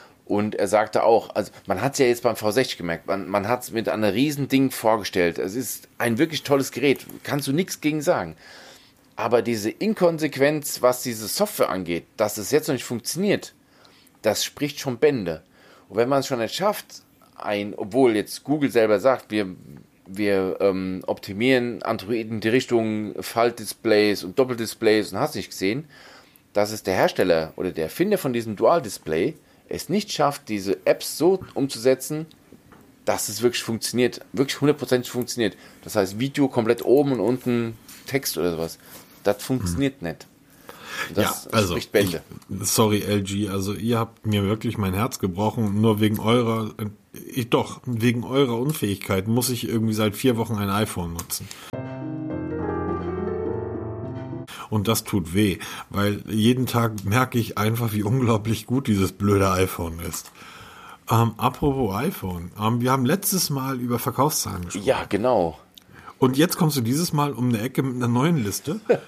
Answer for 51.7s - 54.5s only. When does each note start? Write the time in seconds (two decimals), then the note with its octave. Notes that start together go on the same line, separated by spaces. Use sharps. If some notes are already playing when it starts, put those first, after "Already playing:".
51.73 C3 C5
52.01 D#3
52.30 F2 C5
52.50 A#4
52.59 F2 G#4
52.68 G4
52.88 F3 G4
53.00 G4
53.08 F#4
53.17 G#3
53.27 A4
53.45 A2 A#4
53.74 A2
54.03 C3
54.32 E3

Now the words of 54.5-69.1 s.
Und das tut weh, weil jeden Tag merke ich einfach, wie unglaublich gut dieses blöde iPhone ist. Ähm, apropos iPhone, ähm, wir haben letztes Mal über Verkaufszahlen gesprochen. Ja, genau. Und jetzt kommst du dieses Mal um eine Ecke mit einer neuen Liste,